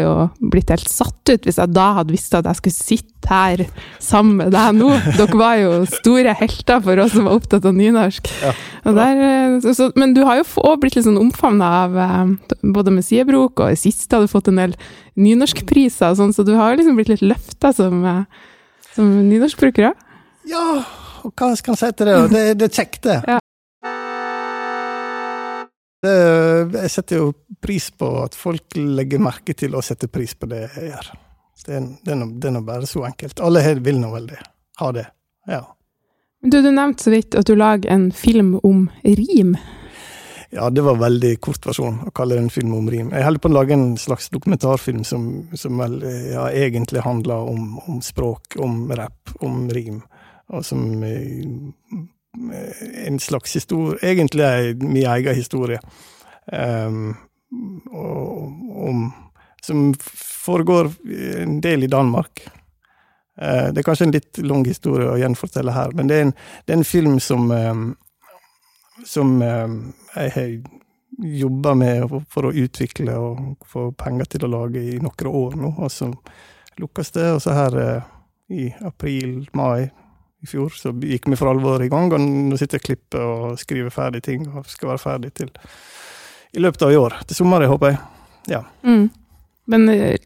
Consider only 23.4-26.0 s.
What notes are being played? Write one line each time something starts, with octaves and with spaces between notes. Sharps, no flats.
B3 G4 A4 F#5 A5 A#5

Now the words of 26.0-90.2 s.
det. Jeg setter jo pris på at folk legger merke til og setter pris på det jeg gjør. Det er, det er, nå- det er nå bare så enkelt. Alle her vil nå vel det. Ha det. Ja. Du, du nevnte så vidt at du lager en film om rim. Ja, det var veldig kort versjon å kalle det en film om rim. Jeg holder på å lage en slags dokumentarfilm som, som vel ja, egentlig handler om, om språk, om rapp, om rim. Og som eh, en slags historie Egentlig er min egen historie. Um, om, som foregår en del i Danmark. Uh, det er kanskje en litt lang historie å gjenfortelle her, men det er en, det er en film som um, som um, jeg har jobba med for å utvikle og få penger til å lage i noen år nå. Og så lukkes det, og så her uh, i april-mai i fjor så gikk vi for alvor i gang, og nå sitter jeg og klipper og skriver ferdig ting, og skal være ferdig til i løpet av i år. Til sommeren, håper jeg. Mm. Men eh,